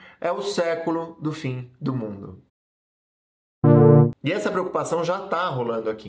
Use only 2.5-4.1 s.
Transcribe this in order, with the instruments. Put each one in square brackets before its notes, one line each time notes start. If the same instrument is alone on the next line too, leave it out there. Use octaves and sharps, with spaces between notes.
[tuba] A#2 [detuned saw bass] D3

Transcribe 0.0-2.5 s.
é o século do fim do mundo.